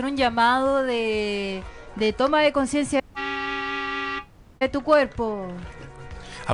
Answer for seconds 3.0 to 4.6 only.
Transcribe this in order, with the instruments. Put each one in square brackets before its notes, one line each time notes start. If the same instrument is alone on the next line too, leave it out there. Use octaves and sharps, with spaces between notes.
[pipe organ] C#4 G4